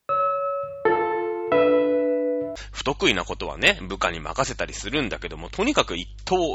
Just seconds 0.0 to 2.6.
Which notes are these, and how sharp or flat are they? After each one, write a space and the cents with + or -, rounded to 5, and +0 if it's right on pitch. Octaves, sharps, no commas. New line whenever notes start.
C#5 +15 E6 -30
F4 +0 A4 +0
D4 +0 B4 +0 E5 +0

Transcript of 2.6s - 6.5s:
不得意なことはね、部下に任せたりするんだけども、とにかく一等、